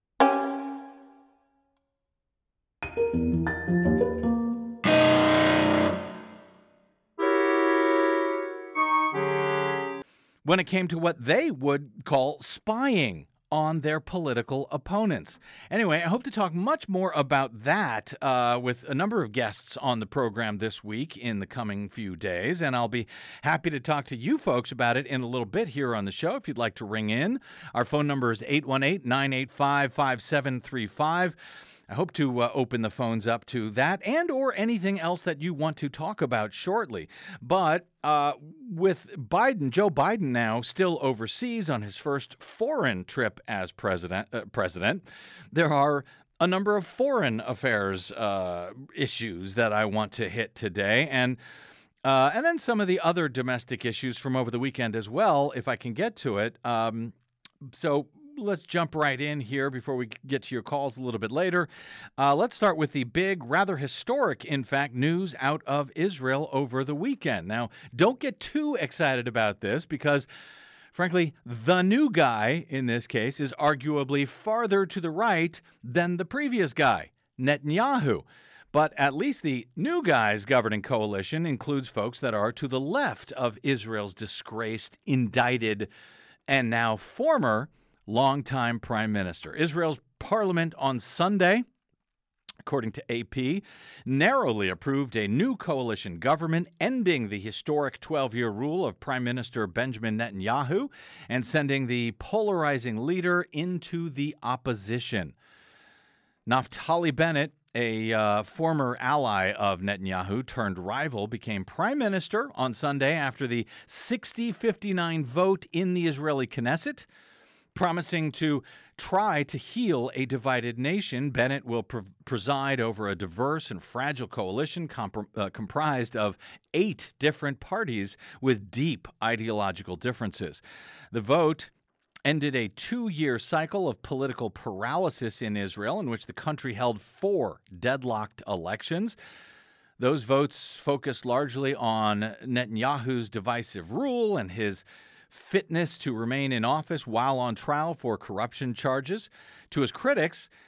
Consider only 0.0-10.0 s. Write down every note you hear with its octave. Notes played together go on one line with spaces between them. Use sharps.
C#4 G4
D#7
A#4
E2
E3
A6
F3
D#2
B4
A#3
F#2 D#4
E4 F#4 G4 A#4 C#5
D#4 C#6
D3 F#3 C#4 G4 G#4